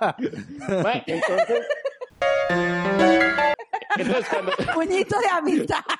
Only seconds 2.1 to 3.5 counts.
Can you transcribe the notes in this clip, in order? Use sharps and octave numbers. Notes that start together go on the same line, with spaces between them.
C#5 D#5 F5
F3 A6
G3
E4 C#5 F#5
F6 G#6 B6 C7
D5 A5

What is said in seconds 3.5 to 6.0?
Entonces, cuando... Puñito de amistad.